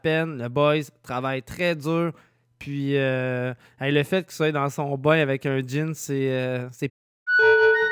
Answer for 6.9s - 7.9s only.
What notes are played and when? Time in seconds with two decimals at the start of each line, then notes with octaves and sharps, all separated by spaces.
7.27 F#6
7.39 A4 A#5
7.74 A#6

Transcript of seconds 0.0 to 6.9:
peine. Le boys travaille très dur. Puis le fait qu'il soit dans son bain avec un jean, c'est